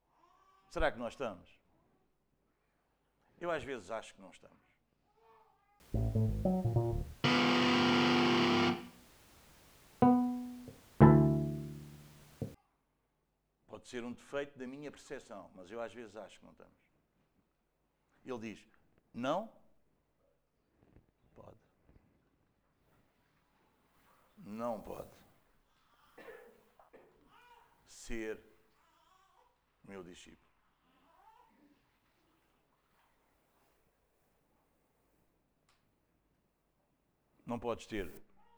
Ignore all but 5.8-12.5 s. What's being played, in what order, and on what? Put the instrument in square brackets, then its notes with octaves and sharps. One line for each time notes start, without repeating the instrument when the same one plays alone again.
[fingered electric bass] A1
A2
G#1
F#3
A#2
A#2
D1
[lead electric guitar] F3 B3
[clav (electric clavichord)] B3
D2 E3 E4 A5